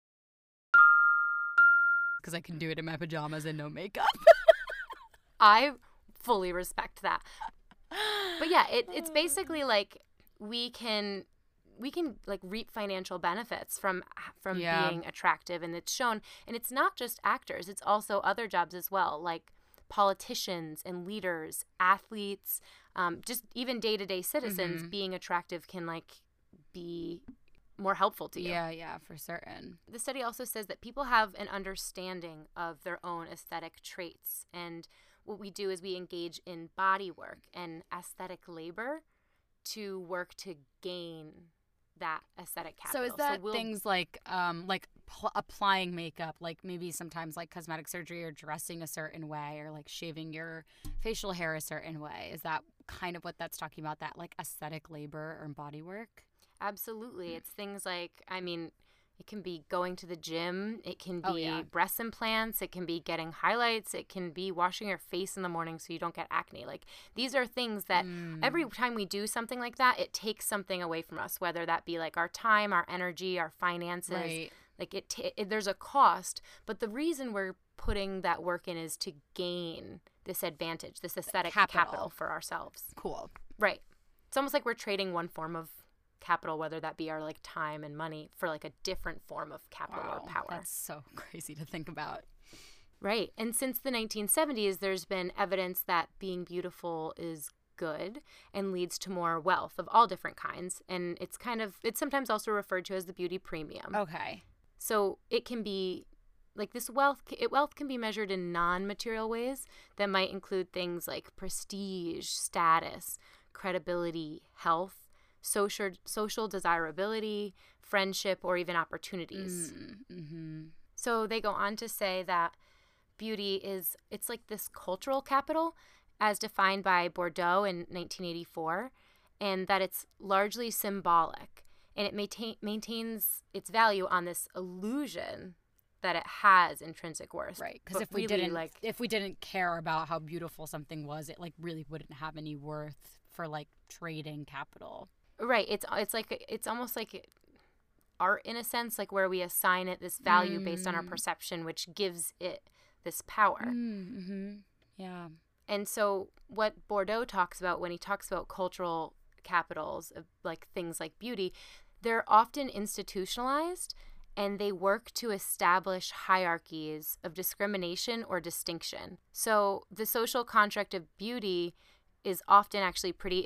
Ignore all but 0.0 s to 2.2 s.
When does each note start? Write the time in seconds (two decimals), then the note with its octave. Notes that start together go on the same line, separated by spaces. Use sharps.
0.74 D#6 F6
1.58 F6